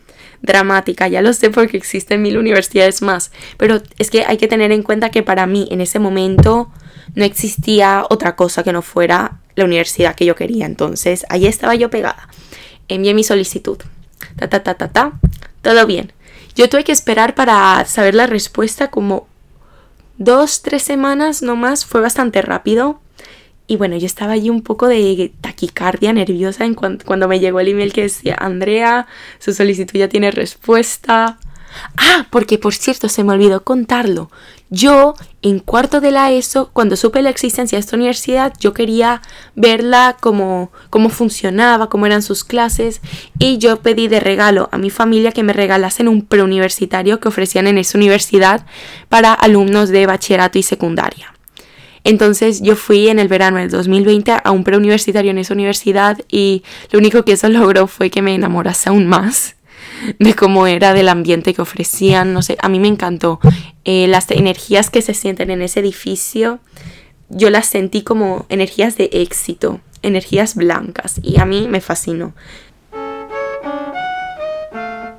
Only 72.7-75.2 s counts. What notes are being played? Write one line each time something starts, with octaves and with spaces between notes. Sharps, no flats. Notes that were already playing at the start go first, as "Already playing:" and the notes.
C#4 A4
A4 C#5
C#4 D4
F#5
D#5
A3 F5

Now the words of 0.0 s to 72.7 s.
dramática, ya lo sé porque existen mil universidades más, pero es que hay que tener en cuenta que para mí en ese momento no existía otra cosa que no fuera la universidad que yo quería, entonces ahí estaba yo pegada. Envié mi solicitud. Ta ta ta ta ta. Todo bien. Yo tuve que esperar para saber la respuesta como dos, tres semanas no más. Fue bastante rápido. Y bueno, yo estaba allí un poco de taquicardia nerviosa en cuando me llegó el email que decía, Andrea, su solicitud ya tiene respuesta. Ah, porque por cierto, se me olvidó contarlo. Yo, en cuarto de la ESO, cuando supe la existencia de esta universidad, yo quería verla como cómo funcionaba, cómo eran sus clases, y yo pedí de regalo a mi familia que me regalasen un preuniversitario que ofrecían en esa universidad para alumnos de bachillerato y secundaria. Entonces yo fui en el verano del 2020 a un preuniversitario en esa universidad y lo único que eso logró fue que me enamorase aún más de cómo era, del ambiente que ofrecían, no sé, a mí me encantó. Eh, las energías que se sienten en ese edificio, yo las sentí como energías de éxito, energías blancas y a mí me fascinó.